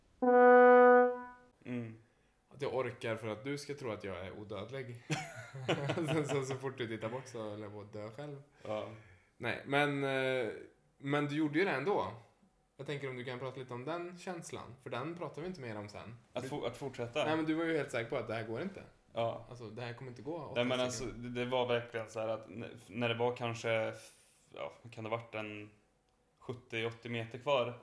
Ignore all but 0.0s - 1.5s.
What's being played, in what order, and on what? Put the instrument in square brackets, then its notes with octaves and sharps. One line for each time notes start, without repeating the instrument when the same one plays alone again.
[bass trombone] B3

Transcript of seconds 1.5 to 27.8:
Mm. Att jag orkar för att du ska tro att jag är odödlig. Sen så, så fort du tittar bort så höll jag på att dö själv. Ja. Nej, men, eh, men du gjorde ju det ändå. Jag tänker om du kan prata lite om den känslan, för den pratar vi inte mer om sen. Att, fo- att fortsätta? Nej, men du var ju helt säker på att det här går inte. Ja. Alltså, det här kommer inte gå. Nej men alltså, det, det var verkligen så att när det var kanske, ja, kan det varit en 70-80 meter kvar.